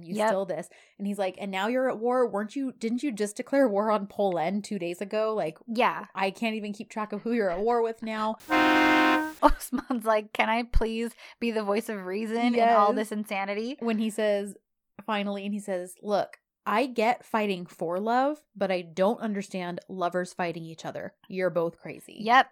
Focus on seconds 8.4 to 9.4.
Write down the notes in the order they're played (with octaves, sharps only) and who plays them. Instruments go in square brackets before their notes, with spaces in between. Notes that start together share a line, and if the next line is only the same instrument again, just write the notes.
[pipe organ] C4 F4 F#4 [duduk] D#4